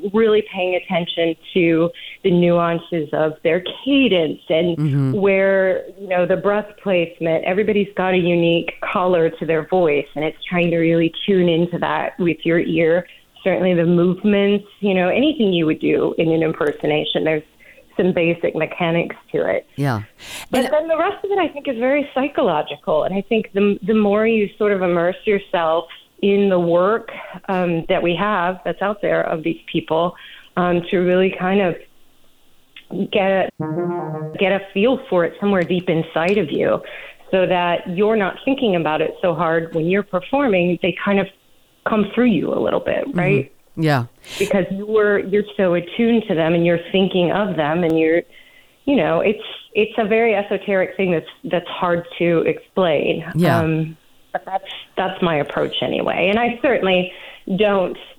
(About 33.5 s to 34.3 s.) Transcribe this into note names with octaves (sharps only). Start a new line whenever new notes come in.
D#3
F3
F3
D#3
D#3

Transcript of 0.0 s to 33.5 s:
really paying attention to the nuances of their cadence and mm-hmm. where, you know, the breath placement. Everybody's got a unique color to their voice, and it's trying to really tune into that with your ear. Certainly the movements, you know, anything you would do in an impersonation, there's some basic mechanics to it. Yeah. But and, then the rest of it I think is very psychological and I think the the more you sort of immerse yourself in the work um, that we have that's out there of these people um, to really kind of get